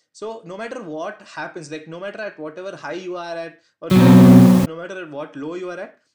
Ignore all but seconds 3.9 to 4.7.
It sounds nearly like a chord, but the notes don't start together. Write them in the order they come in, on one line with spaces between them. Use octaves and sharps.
F#3 B2 C4